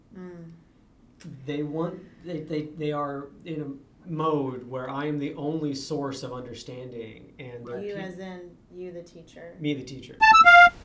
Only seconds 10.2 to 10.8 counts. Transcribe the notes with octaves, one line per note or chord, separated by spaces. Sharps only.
A5
E6
F5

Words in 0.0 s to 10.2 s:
Mm. They want they, they, they are in a mode where I am the only source of understanding and their You pe- as in you the teacher. me the teacher.